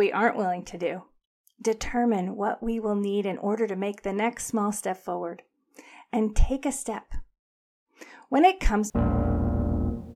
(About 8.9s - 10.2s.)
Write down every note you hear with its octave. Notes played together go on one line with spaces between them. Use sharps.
E1 A#1 A#2